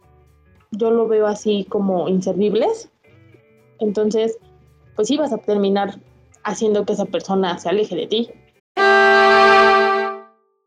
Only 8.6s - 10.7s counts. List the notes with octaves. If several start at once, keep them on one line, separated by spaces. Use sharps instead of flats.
A3 G4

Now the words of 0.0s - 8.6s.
yo lo veo así como inservibles. Entonces, pues sí vas a terminar haciendo que esa persona se aleje de ti